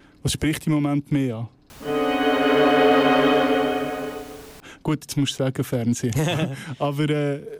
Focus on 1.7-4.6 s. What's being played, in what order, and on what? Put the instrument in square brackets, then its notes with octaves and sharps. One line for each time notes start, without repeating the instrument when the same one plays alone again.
[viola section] D3 C4 C#4 G#4 D#5 F#5